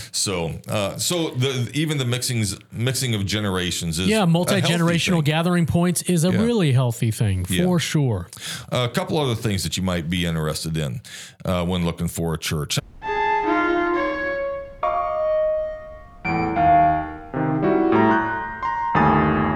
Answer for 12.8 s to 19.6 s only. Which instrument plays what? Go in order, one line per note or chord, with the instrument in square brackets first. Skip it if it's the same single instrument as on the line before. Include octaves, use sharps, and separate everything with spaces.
[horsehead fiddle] G#4 A5
D#4 F4
C#5
[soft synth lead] D#5 [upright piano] F5 C#6 D6
[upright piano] E2 A2 [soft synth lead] D7
[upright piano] D#2 [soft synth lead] F5
[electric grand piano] C3 D#3
G3 E4 F#4
A2 A#5
A#5 C6 F#6 G6
A#5 C6
G1 D#2 A3 G#5 D#6 A6